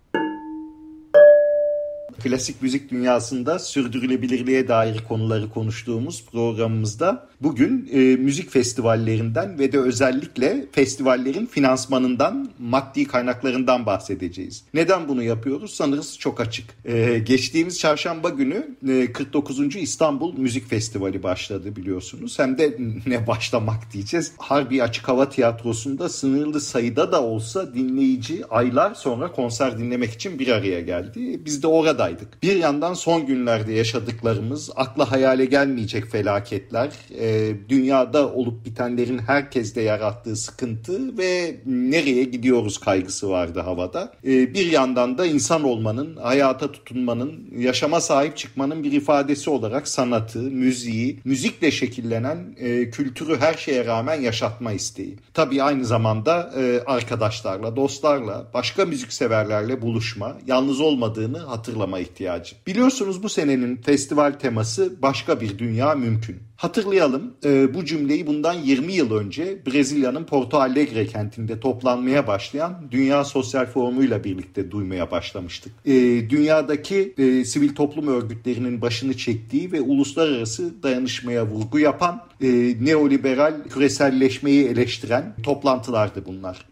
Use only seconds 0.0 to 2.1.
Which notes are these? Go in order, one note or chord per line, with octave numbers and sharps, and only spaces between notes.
D#4
D5